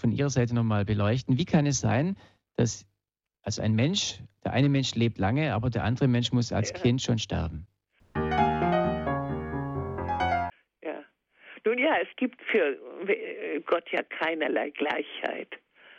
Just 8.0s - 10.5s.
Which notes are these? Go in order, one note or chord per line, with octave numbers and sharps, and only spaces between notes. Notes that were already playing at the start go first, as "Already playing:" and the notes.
D#2
F#5
D#2 F5 G#5
F3 F5
D#5 F#5
D#2
C#3 C#5 F5
D#2
C#3
F1
F2
G#5
F2 F#5
F5